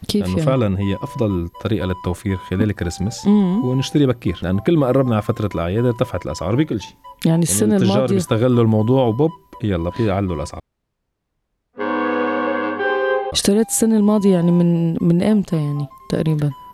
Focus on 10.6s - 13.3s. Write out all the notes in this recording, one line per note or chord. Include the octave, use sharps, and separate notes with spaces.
G#2 B3 C#5
G4 G#4 C5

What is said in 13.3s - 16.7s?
اشتريت السنة الماضية يعني من من إمتى يعني تقريبا؟